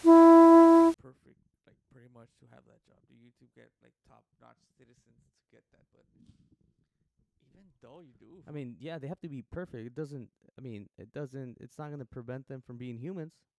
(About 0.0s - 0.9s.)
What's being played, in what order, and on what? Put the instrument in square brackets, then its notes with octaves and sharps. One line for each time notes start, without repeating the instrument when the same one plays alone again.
[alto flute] E4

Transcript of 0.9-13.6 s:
perfect, like pretty much to have that job. Do you to get like top-notch citizens to get that, but even though you do, i mean yeah they have to be perfect it doesn't i mean it doesn't it's not going to prevent them from being humans